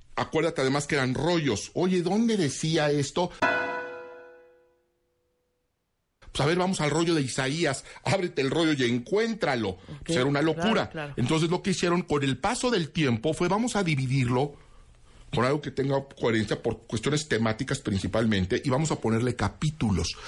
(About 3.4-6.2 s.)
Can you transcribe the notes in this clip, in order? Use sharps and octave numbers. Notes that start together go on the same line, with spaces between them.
F4 B4 E5 G#5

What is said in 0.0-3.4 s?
acuérdate además que eran rollos. Oye, ¿dónde decía esto?